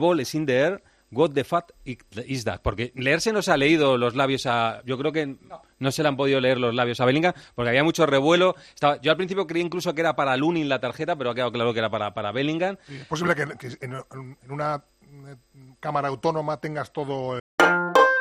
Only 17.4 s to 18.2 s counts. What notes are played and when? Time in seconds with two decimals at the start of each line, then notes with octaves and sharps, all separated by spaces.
17.60 F3
17.95 C5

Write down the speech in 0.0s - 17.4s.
ball is in the air, what the fuck is that? Porque leerse no se ha leído los labios a... Yo creo que no, se le han podido leer los labios a Bellingham porque había mucho revuelo. Estaba, yo al principio creí incluso que era para Lunin la tarjeta, pero ha quedado claro que era para, para Bellingham. Es posible que, que en, en una eh, cámara autónoma tengas todo